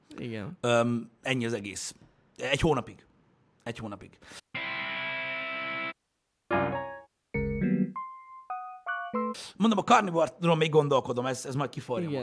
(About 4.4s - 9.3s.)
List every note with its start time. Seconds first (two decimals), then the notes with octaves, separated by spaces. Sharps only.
4.55 C4 E4
6.51 C2 F#2 F4 D5 G#5
6.72 C#5 G#5 A#5
7.34 G1 D2 C#3 G#3 A#4 C#7
7.61 D#3 F#3 G3 A#3 B3
7.96 C6
8.50 F#5 D#6
8.86 F5 C#6 D6 F#6
9.14 A3 B4 C6 E6